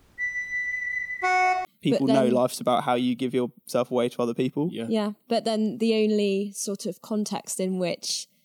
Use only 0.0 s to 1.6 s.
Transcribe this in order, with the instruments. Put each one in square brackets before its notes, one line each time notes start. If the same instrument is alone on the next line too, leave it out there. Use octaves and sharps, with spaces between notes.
[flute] B6
[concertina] F#4
[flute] E5